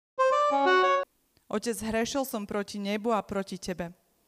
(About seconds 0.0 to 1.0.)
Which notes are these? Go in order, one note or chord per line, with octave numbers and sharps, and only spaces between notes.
C5
D5
C#4
F#4
C#5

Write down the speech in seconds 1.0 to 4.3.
Otec, hrešil som proti nebu a proti tebe.